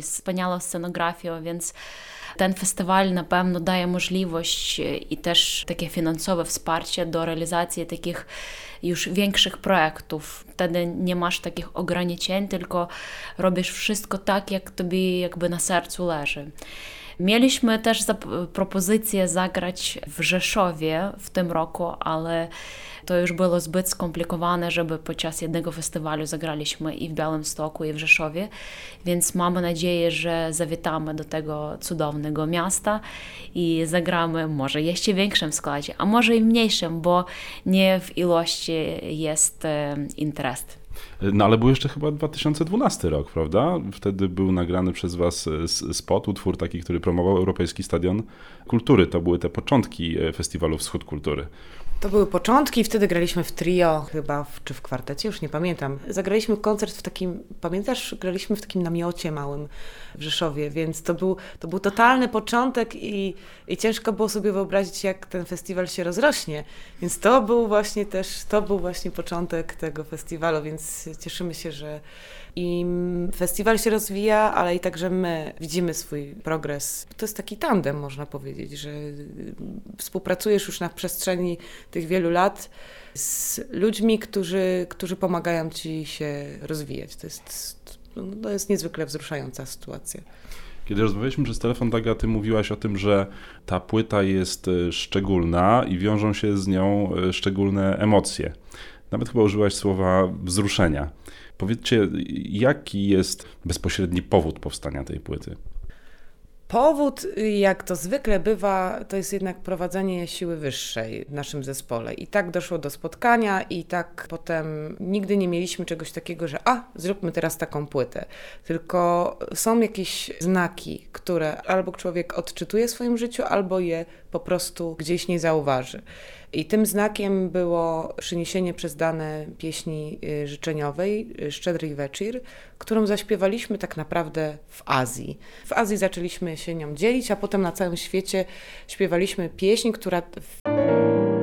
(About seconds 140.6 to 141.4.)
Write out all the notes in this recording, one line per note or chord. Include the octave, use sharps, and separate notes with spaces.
A2 D4 D5
C#4 C#5
E3
A#3 A#4
A2
G3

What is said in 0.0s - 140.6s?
z wspaniałą scenografią, więc ten na pewno daje możliwość i też takie finansowe wsparcie do realizacji takich już większych projektów. Wtedy nie masz takich ograniczeń, tylko robisz wszystko tak, jak tobie jakby na sercu leży. Mieliśmy też propozycję zagrać w Rzeszowie w tym roku, ale to już było zbyt skomplikowane, żeby podczas jednego festiwalu zagraliśmy i w Białymstoku, i w Rzeszowie, więc mamy nadzieję, że zawitamy do tego cudownego miasta i zagramy może jeszcze większym składzie, a może i mniejszym, bo nie w ilości jest interes. No ale był jeszcze chyba 2012 rok, prawda? Wtedy był nagrany przez was e, spot, utwór taki, który promował Europejski Stadion Kultury. To były te początki e, festiwalu Wschód Kultury. To były początki, wtedy graliśmy w trio chyba, w, czy w kwartecie, już nie pamiętam. Zagraliśmy koncert w takim, pamiętasz, graliśmy w takim namiocie małym w Rzeszowie, więc to był, to był totalny początek i, i ciężko było sobie wyobrazić, jak ten festiwal się rozrośnie. Więc to był właśnie też, to był właśnie początek tego festiwalu, więc cieszymy się, że i festiwal się rozwija, ale i także my widzimy swój progres. To jest taki tandem, można powiedzieć, że współpracujesz już na przestrzeni tych wielu lat z ludźmi, którzy, którzy pomagają ci się rozwijać. To jest, to jest niezwykle wzruszająca sytuacja. Kiedy rozmawialiśmy przez telefon, Daga, ty mówiłaś o tym, że ta płyta jest e, szczególna i wiążą się z nią e, szczególne emocje. Nawet chyba użyłaś słowa wzruszenia. Powiedzcie, jaki jest bezpośredni powód powstania tej płyty? Powód, jak to zwykle bywa, to jest jednak prowadzenie siły wyższej w naszym zespole. I tak doszło do spotkania, i tak potem nigdy nie mieliśmy czegoś takiego, że a, zróbmy teraz taką płytę. Tylko są jakieś znaki, które albo człowiek odczytuje w swoim życiu, albo je po prostu gdzieś nie zauważy. I tym znakiem było przyniesienie przez dane pieśni y, życzeniowej y, Szczedry Wieczór, którą zaśpiewaliśmy tak naprawdę w Azji. W Azji zaczęliśmy się nią dzielić, a potem na całym świecie śpiewaliśmy pieśń, która w